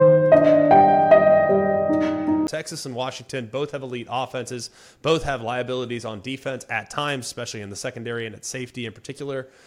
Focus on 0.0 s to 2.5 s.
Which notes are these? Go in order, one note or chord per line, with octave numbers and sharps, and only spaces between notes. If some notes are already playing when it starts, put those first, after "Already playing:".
Already playing: D#3 D#4 C5
D4 D#5
G3 G5
G3 D#5
G3
D#4
D#4